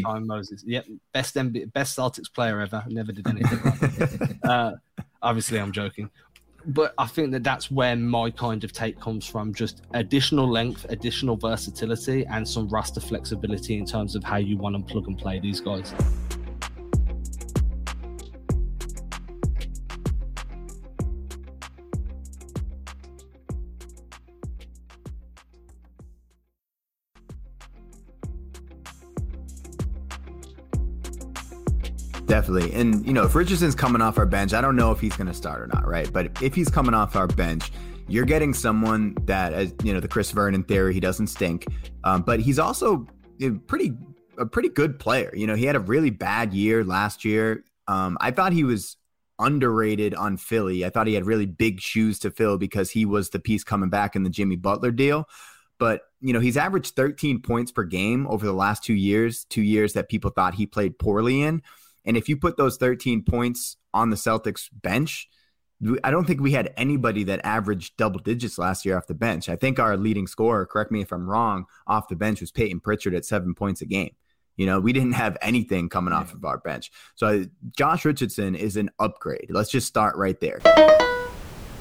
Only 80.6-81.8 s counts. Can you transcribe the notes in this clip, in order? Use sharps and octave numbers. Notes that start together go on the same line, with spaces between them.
E5
D#4
D#5
B4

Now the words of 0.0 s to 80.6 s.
Time, Moses. Yep, best MB, best Celtics player ever. Never did anything. uh, Obviously, I'm joking. But I think that that's where my kind of take comes from just additional length, additional versatility, and some roster flexibility in terms of how you want to plug and play these guys. Definitely. And, you know, if Richardson's coming off our bench, I don't know if he's going to start or not, right? But if he's coming off our bench, you're getting someone that, as you know, the Chris Vernon theory, he doesn't stink. Um, but he's also a pretty, a pretty good player. You know, he had a really bad year last year. Um, I thought he was underrated on Philly. I thought he had really big shoes to fill because he was the piece coming back in the Jimmy Butler deal. But, you know, he's averaged 13 points per game over the last two years, two years that people thought he played poorly in. And if you put those 13 points on the Celtics bench, I don't think we had anybody that averaged double digits last year off the bench. I think our leading scorer, correct me if I'm wrong, off the bench was Peyton Pritchard at seven points a game. You know, we didn't have anything coming off of our bench. So Josh Richardson is an upgrade. Let's just start right there.